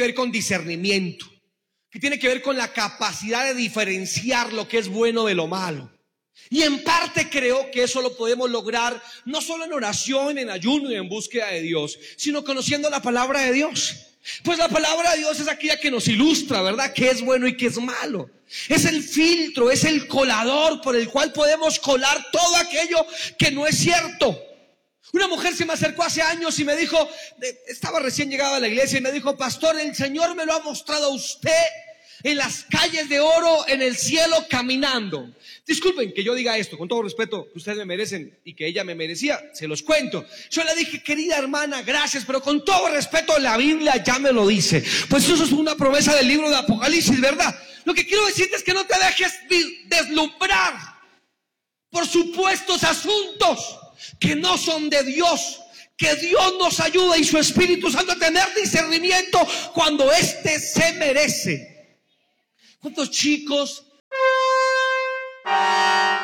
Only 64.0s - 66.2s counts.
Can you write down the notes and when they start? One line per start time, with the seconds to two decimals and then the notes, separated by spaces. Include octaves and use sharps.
64.14 C5
65.46 G3 G#3 F#4 G5 A#5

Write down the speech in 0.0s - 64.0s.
ver con discernimiento, que tiene que ver con la capacidad de diferenciar lo que es bueno de lo malo. Y en parte creo que eso lo podemos lograr no solo en oración, en ayuno y en búsqueda de Dios, sino conociendo la palabra de Dios. Pues la palabra de Dios es aquella que nos ilustra, ¿verdad? ¿Qué es bueno y qué es malo? Es el filtro, es el colador por el cual podemos colar todo aquello que no es cierto. Una mujer se me acercó hace años y me dijo, estaba recién llegada a la iglesia y me dijo, pastor, el Señor me lo ha mostrado a usted en las calles de oro en el cielo caminando. Disculpen que yo diga esto, con todo respeto que ustedes me merecen y que ella me merecía, se los cuento. Yo le dije, querida hermana, gracias, pero con todo respeto la Biblia ya me lo dice. Pues eso es una promesa del libro de Apocalipsis, ¿verdad? Lo que quiero decirte es que no te dejes deslumbrar por supuestos asuntos que no son de Dios. Que Dios nos ayude y su Espíritu Santo a tener discernimiento cuando éste se merece. ¿Cuántos chicos